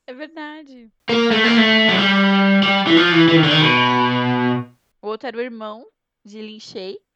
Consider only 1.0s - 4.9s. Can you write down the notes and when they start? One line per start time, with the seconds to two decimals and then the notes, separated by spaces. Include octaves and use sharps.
1.09 A#3
1.31 A3
1.45 A#3
1.58 A3
1.89 F#3
1.97 G3
2.63 G3
2.87 E3
2.97 F3
3.12 E3
3.28 E3
3.36 D#3
3.44 D3
3.51 D#3
3.62 B2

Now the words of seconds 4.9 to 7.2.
O outro era o irmão de Lin Shay,